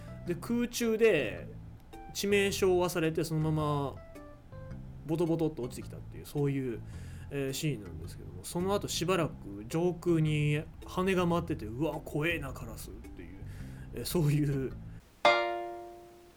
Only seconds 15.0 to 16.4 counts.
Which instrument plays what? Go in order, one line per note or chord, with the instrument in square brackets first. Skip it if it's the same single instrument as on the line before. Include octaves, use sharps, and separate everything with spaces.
[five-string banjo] F4 A#4 D5 F5 A#5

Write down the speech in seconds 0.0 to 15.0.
で空中で致命傷を負わされてそのままボトボトっと落ちてきたっていうそういう、えー、シーンなんですけどもその後しばらく上空に羽が舞っててうわ怖えなカラスっていう、えー、そういう